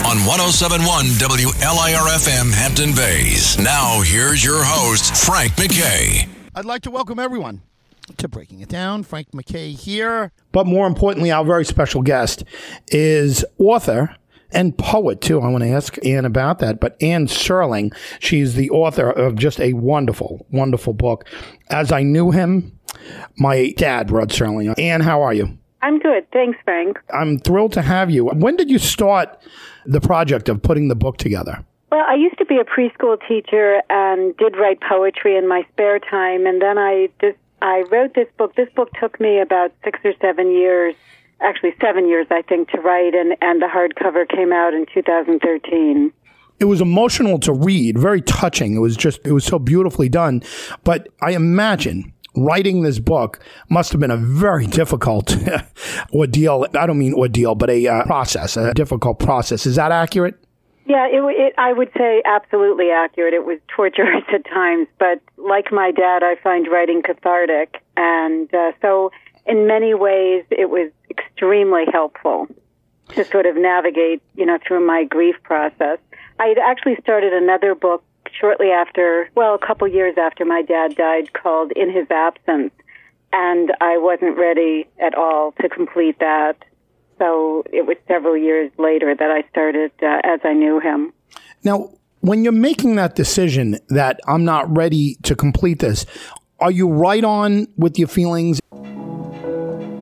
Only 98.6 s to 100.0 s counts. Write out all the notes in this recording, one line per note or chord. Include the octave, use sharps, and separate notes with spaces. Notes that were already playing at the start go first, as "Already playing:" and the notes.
C#2
C#3 E3
E2
E3 C#4 E4 B4
C#2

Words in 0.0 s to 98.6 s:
on 1071 WLIRFM Hampton Bays. Now, here's your host, Frank McKay. I'd like to welcome everyone to Breaking It Down. Frank McKay here. But more importantly, our very special guest is author and poet, too. I want to ask Anne about that. But Anne Serling, she's the author of just a wonderful, wonderful book. As I knew him, my dad, Rod Serling. Anne, how are you? I'm good. Thanks, Frank. I'm thrilled to have you. When did you start the project of putting the book together? Well, I used to be a preschool teacher and did write poetry in my spare time, and then I just I wrote this book. This book took me about six or seven years, actually seven years, I think, to write, and and the hardcover came out in 2013. it was emotional to read, very touching. It was just, it was so beautifully done. But I imagine writing this book must have been a very difficult ordeal. I don't mean ordeal, but a uh, process, a difficult process. Is that accurate? Yeah, it, it, I would say absolutely accurate. It was torturous at times, but like my dad, I find writing cathartic, and uh, so in many ways, it was extremely helpful to sort of navigate, you know, through my grief process. I had actually started another book shortly after, well, a couple years after my dad died, called In His Absence, and I wasn't ready at all to complete that. So it was several years later that I started uh, as I knew him. Now, when you're making that decision that I'm not ready to complete this, are you right on with your feelings?